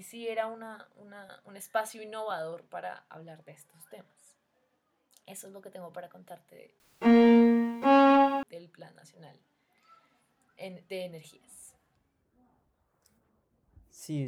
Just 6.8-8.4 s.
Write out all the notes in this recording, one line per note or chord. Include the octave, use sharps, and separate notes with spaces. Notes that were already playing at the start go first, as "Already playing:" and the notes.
A#3
C#4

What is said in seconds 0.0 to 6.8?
sí era una, un espacio innovador para hablar de estos temas. Eso es lo que tengo para contarte